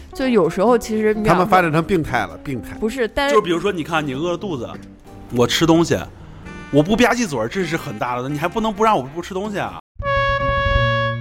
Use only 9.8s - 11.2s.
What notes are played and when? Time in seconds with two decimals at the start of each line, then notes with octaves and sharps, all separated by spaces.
9.99 A#2
10.04 B2 C#5
10.16 A#2
10.28 A#2
10.40 C3 C#5
10.48 B2
10.57 A#2
10.66 A2
10.70 B2
10.75 A#2